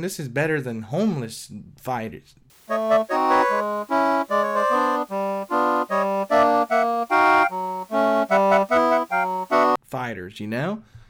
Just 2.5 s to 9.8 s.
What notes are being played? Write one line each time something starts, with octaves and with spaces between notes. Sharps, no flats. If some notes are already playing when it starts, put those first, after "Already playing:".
A3 C#5 D#5
D5 E5
C4 D#4 F#4 C#5 D#5
B4 C#5
G#3
C#4 E4
G#3 D5
C#5
C5 D5
B3 D4
G3
B3 D4 F4
G3 C#5 D#5
A#3 D4 D5 E5
A#3 E5 F#5
D#4 F#4 F5 G5
F#3
A3 C#4
G3 E5 F#5
E5 F#5
B3 E4 E5 F#5
E5 F#5
F#3 F5 G5
B3 D4 F#4 E5 F#5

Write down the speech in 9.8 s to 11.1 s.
fighters, you know?